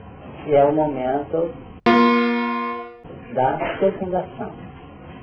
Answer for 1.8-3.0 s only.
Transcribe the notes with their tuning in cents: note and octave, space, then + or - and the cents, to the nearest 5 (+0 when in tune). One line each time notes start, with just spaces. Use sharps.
A#3 +35 F4 +0